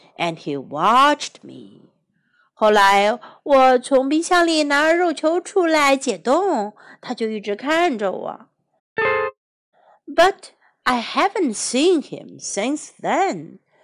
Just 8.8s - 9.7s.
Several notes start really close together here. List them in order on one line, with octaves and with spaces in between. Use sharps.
A4 G#4 C5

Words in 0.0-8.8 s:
and he watched me. 后来我从冰箱里拿肉球出来解冻，他就一直看着我。